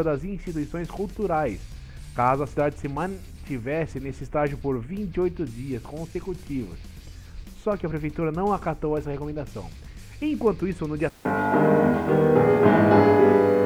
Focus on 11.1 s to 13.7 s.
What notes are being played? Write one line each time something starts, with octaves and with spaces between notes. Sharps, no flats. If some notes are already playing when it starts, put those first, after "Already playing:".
G1
G2 D#3 G#3
E2
D#3 G3 B3
A#1 G#4
G#2 E3 G#3 B3
G2 G#4
G3 B3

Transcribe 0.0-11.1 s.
das instituições culturais, caso a cidade se mantivesse nesse estágio por 28 dias consecutivos. Só que a prefeitura não acatou essa recomendação. Enquanto isso, no dia